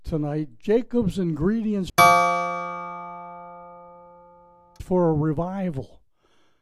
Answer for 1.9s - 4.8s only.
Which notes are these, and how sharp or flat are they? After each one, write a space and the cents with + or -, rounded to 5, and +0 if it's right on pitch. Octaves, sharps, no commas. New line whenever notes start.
F3 +0 D6 -40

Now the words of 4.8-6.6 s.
for a revival.